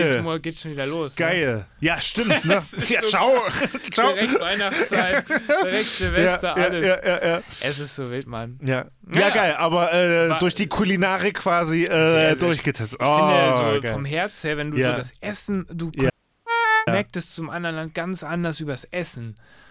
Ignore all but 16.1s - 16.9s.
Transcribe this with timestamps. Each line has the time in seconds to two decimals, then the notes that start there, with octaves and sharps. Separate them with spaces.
16.48 A#4
16.65 A4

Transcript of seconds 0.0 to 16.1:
Nächsten Monat geht's schon wieder los. Ne? Geil. Ja, stimmt. Ne? Es Ja, ciao. ciao. Direkt Weihnachtszeit, direkt Silvester, ja, alles. Ja, ja, ja. Es ist so wild, Mann. Ja, ja, Ja. geil, aber äh, durch die Kulinarik quasi äh, Sehr, sehr durchgetestet. Ich finde, so Oh, geil. vom Herz her, wenn du Ja. so das Essen, du Ja.